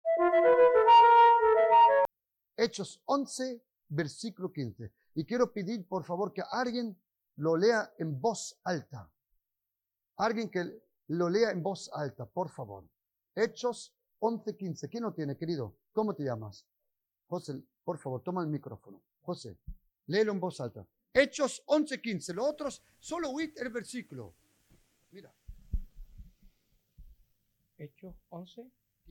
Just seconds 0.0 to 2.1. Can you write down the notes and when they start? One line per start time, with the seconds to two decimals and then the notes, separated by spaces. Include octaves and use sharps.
0.05 E5
0.18 F4
0.31 E5
0.43 B4
0.56 B4
0.74 A4
0.86 A#5
1.01 A#4
1.40 A4
1.55 E5
1.70 A#5
1.87 C#5